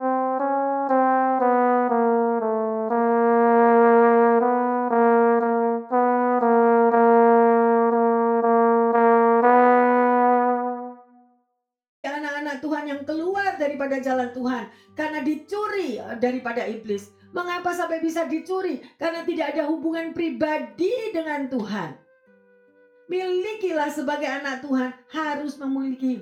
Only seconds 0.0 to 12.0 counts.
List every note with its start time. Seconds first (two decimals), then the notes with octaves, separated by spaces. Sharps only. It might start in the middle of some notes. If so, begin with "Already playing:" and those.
Already playing: C4
0.39 C#4
0.89 C4
1.40 B3
1.90 A#3
2.40 A3
2.90 A#3
4.41 B3
4.90 A#3
5.41 A#3
5.92 B3
6.41 A#3
6.92 A#3
7.92 A#3
8.42 A#3
8.93 A#3
9.42 B3